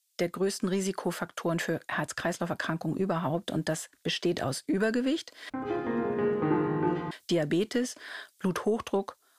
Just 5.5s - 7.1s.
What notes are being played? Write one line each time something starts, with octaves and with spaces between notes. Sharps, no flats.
C4
G#4
F4
A#3
G#3
G#3
D#3
F3
F3